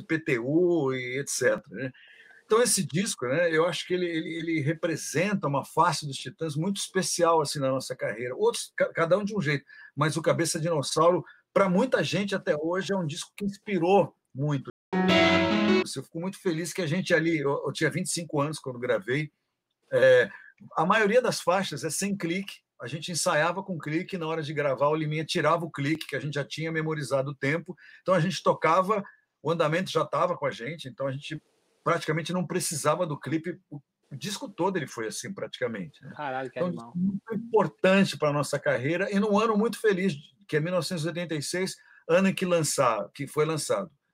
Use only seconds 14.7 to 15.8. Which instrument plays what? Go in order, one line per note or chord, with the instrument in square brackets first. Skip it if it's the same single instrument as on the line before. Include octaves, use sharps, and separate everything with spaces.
[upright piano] F#3
[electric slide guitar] F#2 C#5 A#5 [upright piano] E4
[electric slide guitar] G#3
F#4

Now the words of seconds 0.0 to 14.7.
IPTU e etc., né? Então, esse disco, né, eu acho que ele, ele, ele, representa uma face dos Titãs muito especial assim na nossa carreira. Outros, cada um de um jeito, mas o Cabeça Dinossauro, para muita gente até hoje, é um disco que inspirou muito.